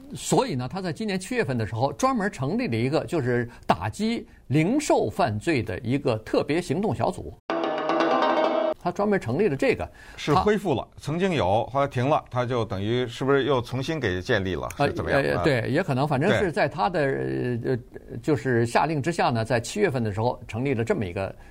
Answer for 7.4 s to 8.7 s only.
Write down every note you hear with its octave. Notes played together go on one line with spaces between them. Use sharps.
E3
D#3
D#3
E3
E3
C4
D#4
E4
D#4
E4